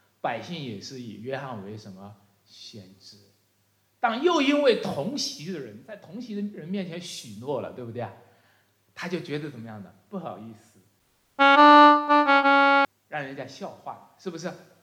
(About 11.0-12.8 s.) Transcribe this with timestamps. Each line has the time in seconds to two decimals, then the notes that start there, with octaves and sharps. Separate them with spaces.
11.40 C#4
11.56 D4
12.09 D4
12.26 C#4
12.44 C#4